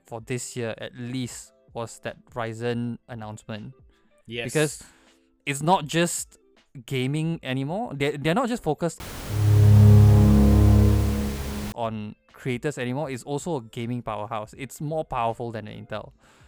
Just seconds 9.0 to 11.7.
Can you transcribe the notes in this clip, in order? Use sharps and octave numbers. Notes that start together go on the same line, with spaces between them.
C#2 G#2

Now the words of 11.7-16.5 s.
on creators anymore. It's also a gaming powerhouse. It's more powerful than the Intel,